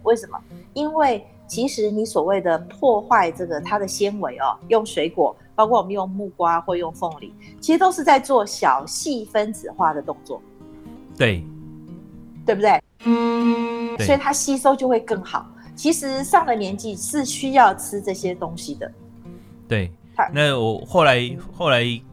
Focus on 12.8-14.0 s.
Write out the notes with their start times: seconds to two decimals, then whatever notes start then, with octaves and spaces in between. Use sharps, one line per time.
13.03 A#3
13.45 A#3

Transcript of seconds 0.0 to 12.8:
为什么？因为其实你所谓的破坏这个它的纤维哦，用水果，包括我们用木瓜或用凤梨，其实都是在做小细分子化的动作。对，对不对？